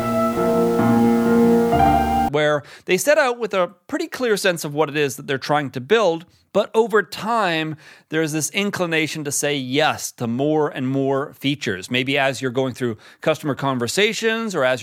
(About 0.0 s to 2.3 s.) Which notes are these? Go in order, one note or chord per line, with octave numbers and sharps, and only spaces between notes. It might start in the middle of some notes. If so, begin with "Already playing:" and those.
Already playing: A#2 E5
F3 A#3
A#2
F3 A#3
D2 F5
G5
F5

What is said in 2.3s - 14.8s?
where they set out with a pretty clear sense of what it is that they're trying to build, but over time, there's this inclination to say yes to more and more features. Maybe as you're going through customer conversations or as